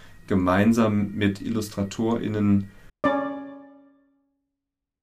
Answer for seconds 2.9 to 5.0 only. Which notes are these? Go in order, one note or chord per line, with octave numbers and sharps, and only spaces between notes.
C#4 D5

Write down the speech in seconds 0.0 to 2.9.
gemeinsam mit IllustratorInnen